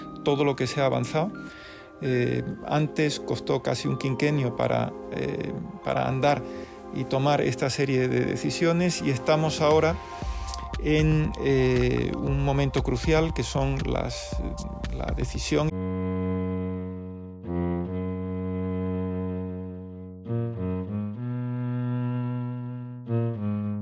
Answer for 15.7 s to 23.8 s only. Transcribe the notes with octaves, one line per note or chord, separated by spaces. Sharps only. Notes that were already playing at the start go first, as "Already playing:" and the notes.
Already playing: F#2
F2
F#2
A#2
F#2
G#2
B2
A#2
G#2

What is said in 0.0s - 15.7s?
todo lo que se ha avanzado. Eh, antes costó casi un quinquenio para, eh, para andar y tomar esta serie de decisiones y estamos ahora en eh, un momento crucial que son la decisión